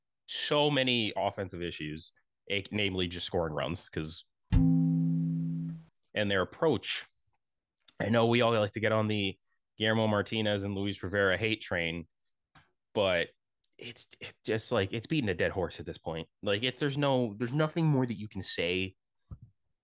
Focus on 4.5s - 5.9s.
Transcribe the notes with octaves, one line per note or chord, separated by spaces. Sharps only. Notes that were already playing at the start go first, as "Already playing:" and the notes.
E3 C4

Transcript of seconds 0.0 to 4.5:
so many offensive issues, namely just scoring runs. Because